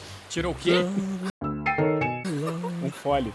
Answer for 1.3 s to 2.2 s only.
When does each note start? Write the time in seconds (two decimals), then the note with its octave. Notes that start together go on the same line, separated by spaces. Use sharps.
1.41 D2 E6
1.66 G5 E6 A6 C7 C#7 D#7
1.78 D#3 A4 A#4 C#5
2.01 B2 G#5 C#7 E7